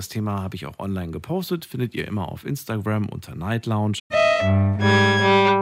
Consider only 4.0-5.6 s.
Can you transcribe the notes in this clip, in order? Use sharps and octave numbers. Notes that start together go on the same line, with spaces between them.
D#5 E5
G2
G#2 G3 G#6
G3